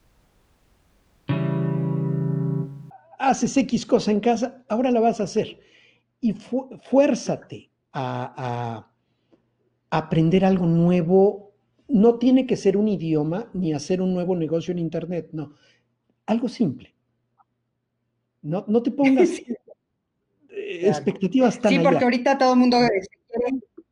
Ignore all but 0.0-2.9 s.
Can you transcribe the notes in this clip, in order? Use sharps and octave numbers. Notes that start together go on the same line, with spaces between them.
C#3 E3 G3